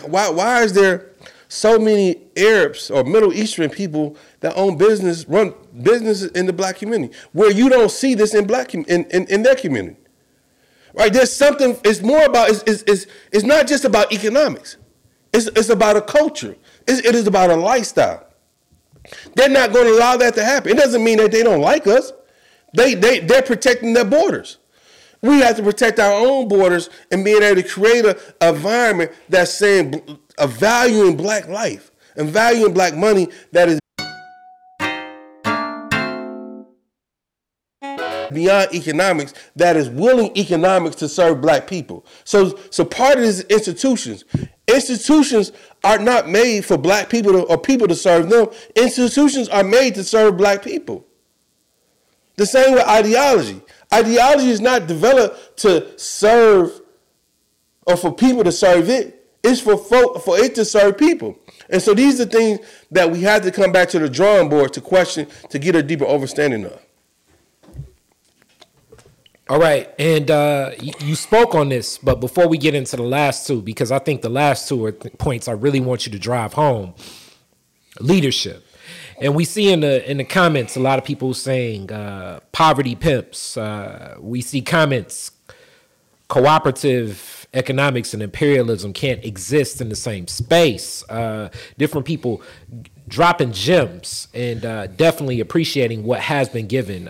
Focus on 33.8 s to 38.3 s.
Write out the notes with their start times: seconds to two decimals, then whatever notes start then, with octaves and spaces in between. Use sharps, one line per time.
33.99 F#5
34.80 D#4 F4 G4 C5 D#5
35.44 A3 A#3 D4 F5 G#5
35.91 A3 C4 F#4 C5 F5
37.83 C#4
37.98 E4 G#4 B4 F#5
38.11 C#5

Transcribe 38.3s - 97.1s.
beyond economics, that is willing economics to serve black people. So, so part of these institutions, institutions are not made for black people to, or people to serve them. Institutions are made to serve black people. The same with ideology. Ideology is not developed to serve or for people to serve it. It's for folk, for it to serve people. And so these are things that we have to come back to the drawing board to question to get a deeper understanding of. All right, and uh, you, spoke on this, but before we get into the last two, because I think the last two are th- points I really want you to drive home: leadership. And we see in the in the comments a lot of people saying uh, poverty pimps. Uh, we see comments cooperative economics and imperialism can't exist in the same space. Uh, different people dropping gems and uh, definitely appreciating what has been given